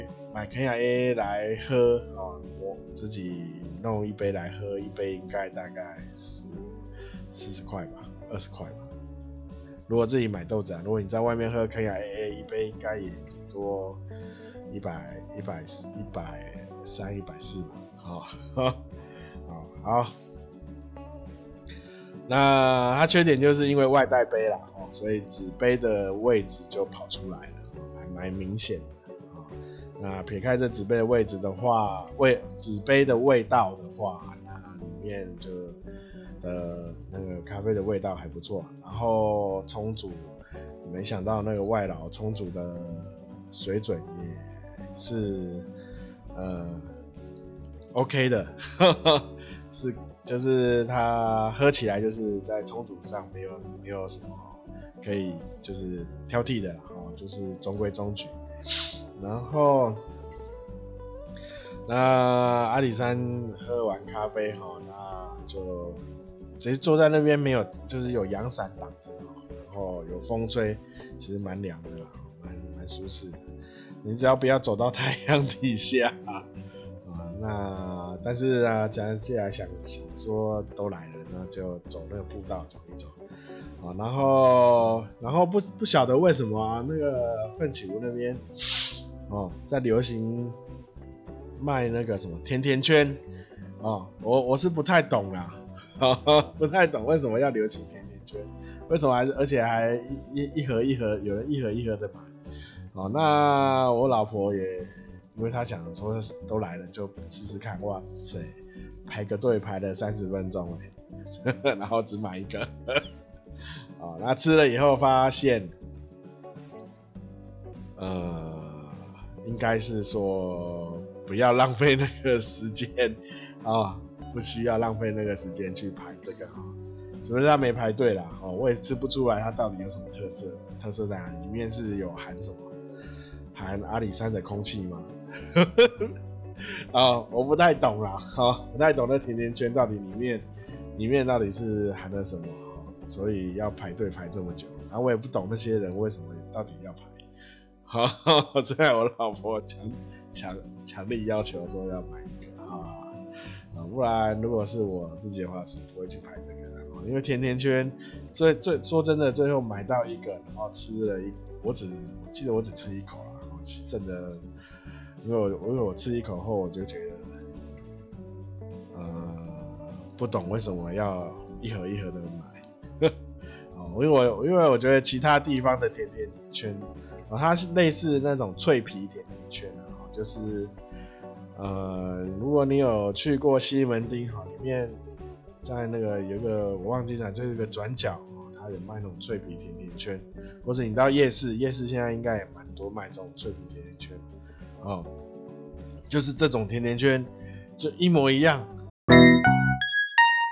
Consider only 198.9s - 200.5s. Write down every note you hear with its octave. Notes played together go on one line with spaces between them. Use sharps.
E2 B2 E4 A#6 C7
C2 F#5
G#6
A#5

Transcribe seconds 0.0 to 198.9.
买肯亚 A 来喝啊，自己弄一杯来喝，一杯应该大概十四十块吧，二十块吧。如果自己买豆子啊，如果你在外面喝肯亚 AA，一杯应该也顶多 一百一百一百三一百四吧。好，好，好。那它缺点就是因为外带杯啦。所以纸杯的位置就跑出来了，还蛮明显的。那撇开这纸杯的位置的话，味纸杯的味道的话，那里面就的那个咖啡的味道还不错。然后冲煮，没想到那个外劳冲煮的水准也是呃 OK 的，是就是它喝起来就是在冲煮上没有没有什么。可以就是挑剔的，哦，就是中规中矩。然后，那阿里山喝完咖啡哈，那就直接坐在那边，没有就是有阳伞挡着，然后有风吹，其实蛮凉的啦，蛮蛮舒适的。你只要不要走到太阳底下啊，那但是啊，接下来想想说都来了，那就走那个步道走一走。啊，然后，然后不不晓得为什么啊，那个奋起湖那边，哦，在流行卖那个什么甜甜圈，哦，我我是不太懂啦，不太懂为什么要流行甜甜圈，为什么还是而且还一一盒一盒，有人一盒一盒的买。哦，那我老婆也，因为她想说都来了就吃吃看，哇塞，排个队排了三十分钟哎， 然后只买一个。哦，那吃了以后发现，呃，应该是说不要浪费那个时间啊。不需要浪费那个时间去排这个哈，只是他没排队啦，哦，我也吃不出来它到底有什么特色，特色在哪里？里面是有含什么？含阿里山的空气吗？哦，我不太懂啦，好，不太懂那甜甜圈到底里面里面到底是含了什么，所以要排队排这么久，然后我也不懂那些人为什么到底要排，虽然我老婆强强强力要求说要买一个啊。不然，如果是我自己的话，是不会去拍这个的。因为甜甜圈，最最说真的，最后买到一个，然后吃了一，我只我记得我只吃一口啦，然后剩的，因为我因为我吃一口后，我就觉得，呃，不懂为什么要一盒一盒的买。因为我因为我觉得其他地方的甜甜圈，它是类似那种脆皮甜甜圈啊，就是。呃，如果你有去过西门町哈，里面在那个有一个我忘记了，就是一个转角，它有卖那种脆皮甜甜圈，或者你到夜市，夜市现在应该也蛮多卖这种脆皮甜甜圈哦，就是这种甜甜圈就一模一样